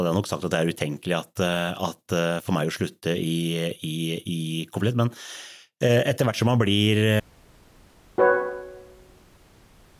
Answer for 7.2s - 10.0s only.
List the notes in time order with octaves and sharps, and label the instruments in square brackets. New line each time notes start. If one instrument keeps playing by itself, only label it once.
[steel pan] F#4 B4 C#5